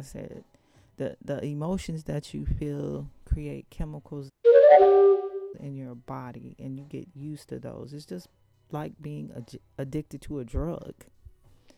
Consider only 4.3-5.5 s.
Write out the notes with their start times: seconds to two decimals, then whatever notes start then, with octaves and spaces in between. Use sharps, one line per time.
4.45 A#4
4.53 C#5
4.62 D5
4.70 F#5
4.78 G4